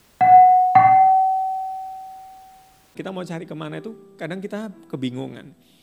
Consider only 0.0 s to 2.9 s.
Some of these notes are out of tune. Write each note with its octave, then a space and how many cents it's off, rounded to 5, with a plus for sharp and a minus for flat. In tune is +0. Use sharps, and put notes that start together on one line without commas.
F#5 -10
F#5 +45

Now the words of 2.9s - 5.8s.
Kita mau cari ke mana itu kadang kita kebingungan.